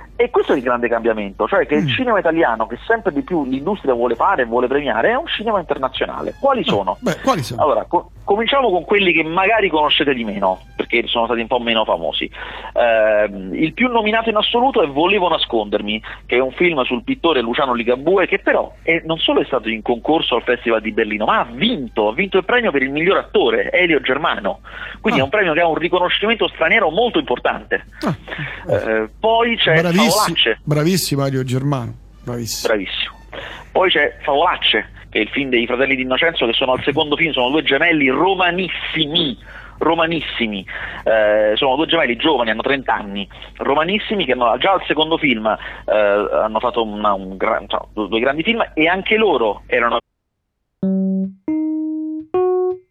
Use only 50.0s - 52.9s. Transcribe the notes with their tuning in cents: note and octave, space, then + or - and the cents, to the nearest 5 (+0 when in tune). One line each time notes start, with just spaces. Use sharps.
G3 -45
D#4 +5
F#4 -15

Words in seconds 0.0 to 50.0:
E questo è il grande cambiamento, cioè che Mm. il cinema italiano, che sempre di più l'industria vuole fare e vuole premiare, è un cinema internazionale. Quali sono? Beh, quali sono? Allora, co- cominciamo con quelli che magari conoscete di meno, perché sono stati un po' meno famosi. Ehm, il più nominato in assoluto è Volevo nascondermi, che è un film sul pittore Luciano Ligabue, che però è- non solo è stato in concorso al Festival di Berlino, ma ha vinto, ha vinto il premio per il miglior attore, Elio Germano. Quindi Ah. è un premio che ha un riconoscimento straniero molto importante. Ah, Eh, poi c'è bravissi- Favolacce. bravissimo Mario Germano, bravissimo. Bravissimo. Poi c'è Favolacce, che è il film dei fratelli di Innocenzo, che sono al secondo film, sono due gemelli romanissimi, romanissimi, Eh, sono due gemelli giovani, hanno 30 anni, romanissimi, che hanno, già al secondo film eh, hanno fatto una- un gran- due, due grandi film e anche loro erano a